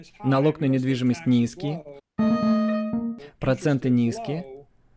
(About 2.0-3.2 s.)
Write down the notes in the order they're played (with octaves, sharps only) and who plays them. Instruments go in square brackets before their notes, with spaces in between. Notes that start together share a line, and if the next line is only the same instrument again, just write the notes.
[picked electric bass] A3 [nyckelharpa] D#5
[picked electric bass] A#3
A3
A#3